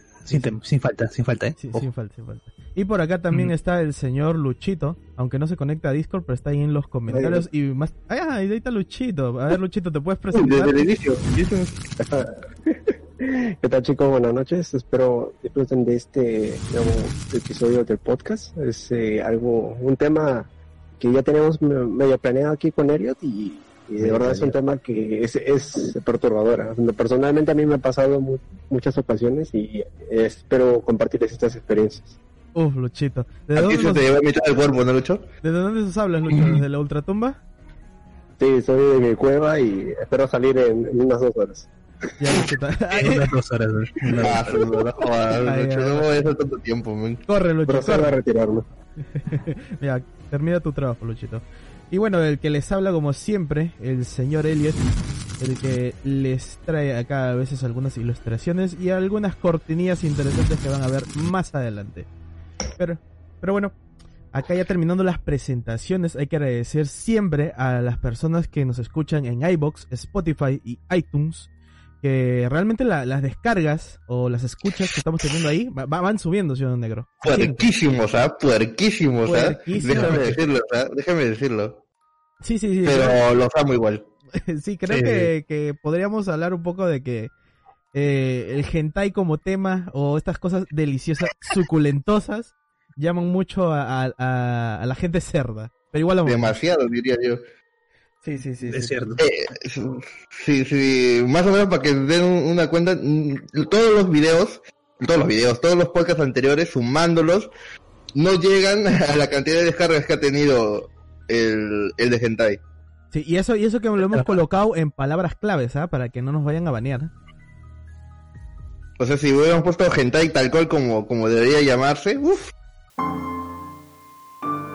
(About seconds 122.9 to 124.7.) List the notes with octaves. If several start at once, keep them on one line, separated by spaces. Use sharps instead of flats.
F2 D3 C6
G2 D3 D6